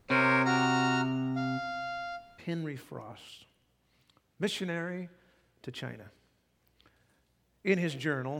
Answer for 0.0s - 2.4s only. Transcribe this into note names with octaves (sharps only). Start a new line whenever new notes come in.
C3 A#4 C5 C#5
F#4 A#5 F6
F5